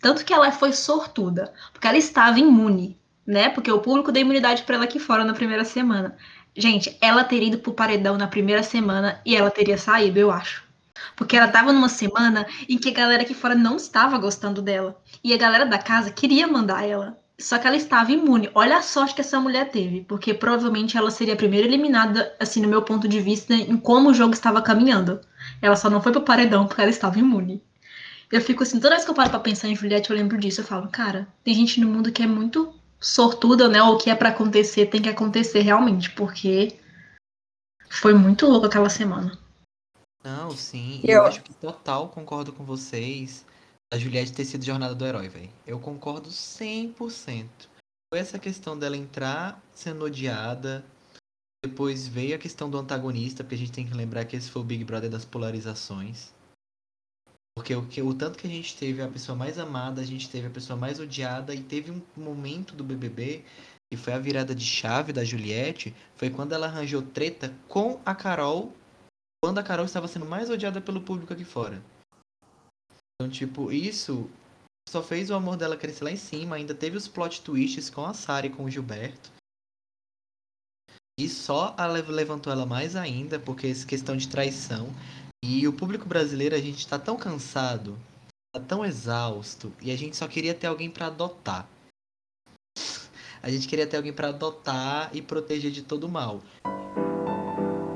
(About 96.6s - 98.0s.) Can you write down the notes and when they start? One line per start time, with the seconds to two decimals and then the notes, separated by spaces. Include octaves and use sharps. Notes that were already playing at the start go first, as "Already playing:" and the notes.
96.65 G1 B5
96.96 G2 E3 G3 B3
97.27 G1 A5
97.48 A5
97.57 G2 E3 G3 B3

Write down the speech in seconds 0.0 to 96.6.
Tanto que ela foi sortuda, porque ela estava imune né? Porque o público deu imunidade para ela aqui fora na primeira semana. Gente, ela teria ido pro paredão na primeira semana e ela teria saído, eu acho. Porque ela tava numa semana em que a galera aqui fora não estava gostando dela. E a galera da casa queria mandar ela. Só que ela estava imune. Olha a sorte que essa mulher teve. Porque provavelmente ela seria a primeira eliminada, assim, no meu ponto de vista, em como o jogo estava caminhando. Ela só não foi pro paredão porque ela estava imune. Eu fico assim, toda vez que eu paro pra pensar em Juliette, eu lembro disso. Eu falo, cara, tem gente no mundo que é muito sortuda, né? O que é para acontecer tem que acontecer realmente, porque foi muito louco aquela semana. Não, sim, eu... eu acho que total concordo com vocês a Juliette ter sido jornada do herói, velho. Eu concordo 100%. Foi essa questão dela entrar sendo odiada, depois veio a questão do antagonista, porque a gente tem que lembrar que esse foi o Big Brother das polarizações. Porque o, que, o tanto que a gente teve a pessoa mais amada, a gente teve a pessoa mais odiada, e teve um momento do BBB que foi a virada de chave da Juliette, foi quando ela arranjou treta com a Carol, quando a Carol estava sendo mais odiada pelo público aqui fora. Então, tipo, isso só fez o amor dela crescer lá em cima, ainda teve os plot twists com a Sara e com o Gilberto. E só a levantou ela mais ainda, porque essa questão de traição. E o público brasileiro, a gente tá tão cansado, tá tão exausto, e a gente só queria ter alguém para adotar. A gente queria ter alguém para adotar e proteger de todo mal.